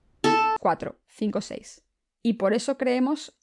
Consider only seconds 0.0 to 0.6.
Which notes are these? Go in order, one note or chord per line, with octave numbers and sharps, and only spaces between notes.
A4